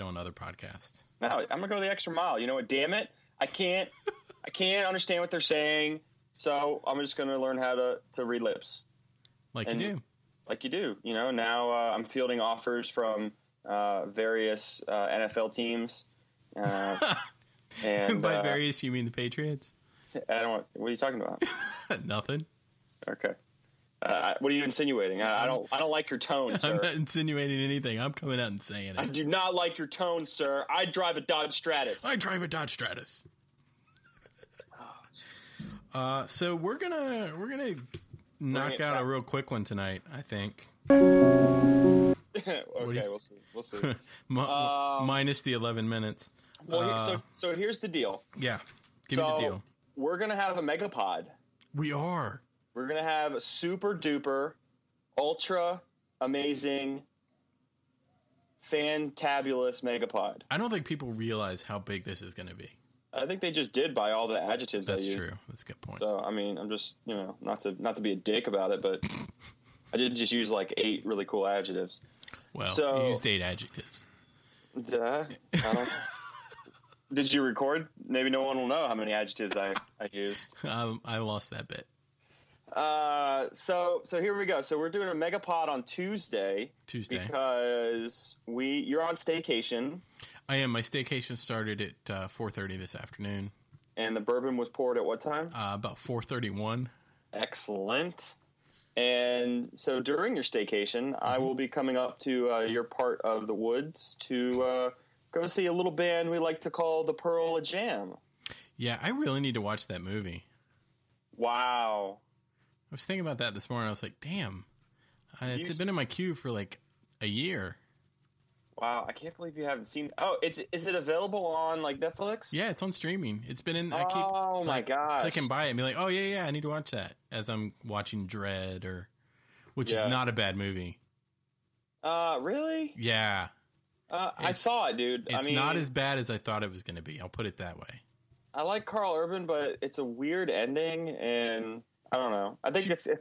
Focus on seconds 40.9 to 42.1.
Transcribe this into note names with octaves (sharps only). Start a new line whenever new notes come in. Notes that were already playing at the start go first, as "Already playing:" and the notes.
Already playing: C#4 C#5
F#3
C3
C3
C#4
F#3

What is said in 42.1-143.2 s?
okay, we'll see. We'll see. M- um, minus the eleven minutes. Well, uh, so so here's the deal. Yeah, give so me the deal. We're gonna have a megapod. We are. We're gonna have a super duper, ultra amazing, fantabulous megapod. I don't think people realize how big this is gonna be. I think they just did by all the adjectives. That's true. That's a good point. So I mean, I'm just you know not to not to be a dick about it, but I did just use like eight really cool adjectives. Well, so, you used eight adjectives. Duh, did you record? Maybe no one will know how many adjectives I I used. I, I lost that bit. Uh, so so here we go. So we're doing a megapod on Tuesday. Tuesday because we you're on staycation. I am. My staycation started at uh, four thirty this afternoon. And the bourbon was poured at what time? Uh, about four thirty one. Excellent. And so during your staycation, mm-hmm. I will be coming up to uh, your part of the woods to uh, go see a little band we like to call the Pearl Jam. Yeah, I really need to watch that movie. Wow. I was thinking about that this morning. I was like, damn, uh, it's been in my queue for like a year. Wow, I can't believe you haven't seen. Oh, it's is it available on like Netflix? Yeah, it's on streaming. It's been in. I keep oh my like, gosh, clicking by it and be like, oh yeah, yeah, I need to watch that as I'm watching Dredd or, which yeah. is not a bad movie. Uh, really? Yeah. Uh, I saw it, dude. It's I mean, not as bad as I thought it was going to be. I'll put it that way. I like Karl Urban, but it's a weird ending, and I don't know. I think she, it's it